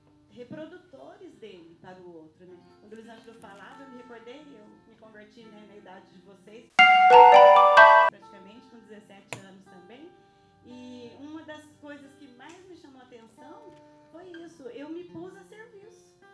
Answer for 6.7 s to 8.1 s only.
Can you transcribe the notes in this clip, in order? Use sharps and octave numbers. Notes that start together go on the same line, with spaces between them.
F#5 F6 C7 F7
B4 F#5 A5 A#5
D5 G5 B5
D6
E5 A5 B5 C#6 G6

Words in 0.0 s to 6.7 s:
reprodutores dele para o outro. Né? Quando o Lisângelo falava, eu me recordei, eu me converti né, na idade de vocês,